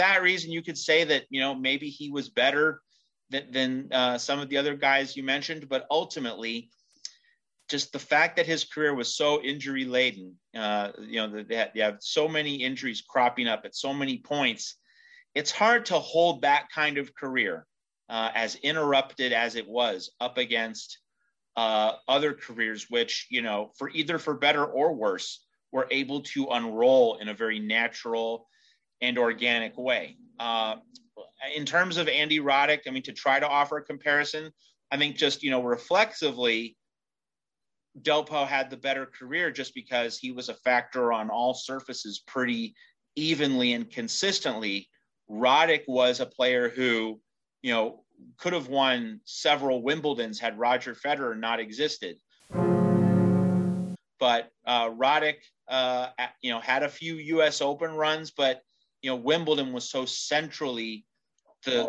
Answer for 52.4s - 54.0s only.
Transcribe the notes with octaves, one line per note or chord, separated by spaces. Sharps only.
A2 C#3 F3 F#3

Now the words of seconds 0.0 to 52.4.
that reason, you could say that, you know, maybe he was better than, than uh, some of the other guys you mentioned, but ultimately, just the fact that his career was so injury laden, uh, you know, that you have so many injuries cropping up at so many points, it's hard to hold that kind of career uh, as interrupted as it was up against uh, other careers, which, you know, for either for better or worse, were able to unroll in a very natural and organic way. Uh, in terms of Andy Roddick, I mean, to try to offer a comparison, I think just, you know, reflexively, Delpo had the better career just because he was a factor on all surfaces pretty evenly and consistently. Roddick was a player who, you know, could have won several Wimbledons had Roger Federer not existed.